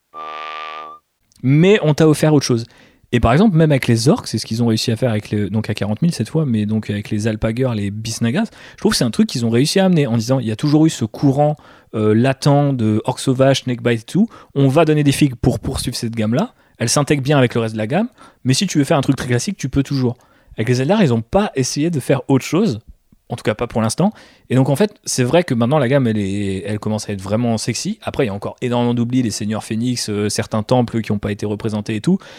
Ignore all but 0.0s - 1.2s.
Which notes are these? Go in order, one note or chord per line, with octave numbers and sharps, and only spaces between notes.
D#2 D6